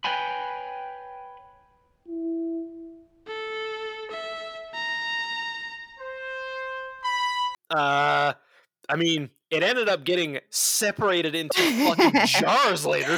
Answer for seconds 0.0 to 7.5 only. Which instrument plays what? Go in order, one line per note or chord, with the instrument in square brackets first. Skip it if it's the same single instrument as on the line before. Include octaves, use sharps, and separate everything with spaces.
[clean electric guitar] B4 C#5 G5 G#5 B5
[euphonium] E4
[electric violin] A4
E5
A#5
[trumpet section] C5
B5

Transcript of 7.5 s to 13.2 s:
uh, I mean, it ended up getting separated into fucking jars later.